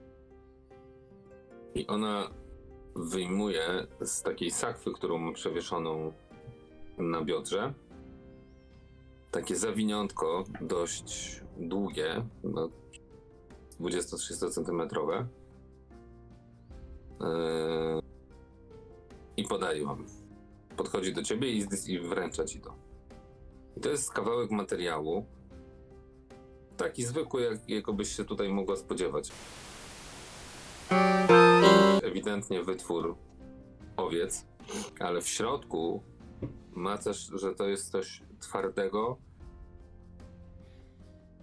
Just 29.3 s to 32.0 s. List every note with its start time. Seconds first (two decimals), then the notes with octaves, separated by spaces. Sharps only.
30.91 F#3 G4 D5
31.29 F3 F4 A#4 A5 D#6 E6 G6
31.62 G3 C#4 F#4 B5 C6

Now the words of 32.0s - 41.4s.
Ewidentnie wytwór owiec, ale w środku ma też, że to jest coś twardego.